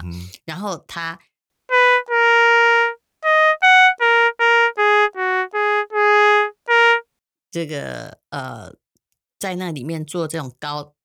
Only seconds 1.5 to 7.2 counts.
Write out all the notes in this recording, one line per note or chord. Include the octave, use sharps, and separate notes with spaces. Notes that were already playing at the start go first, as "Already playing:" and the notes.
B4
A#4
D#5
F#5
A#4
A#4
G#4
F#4
G#4
G#4
A#4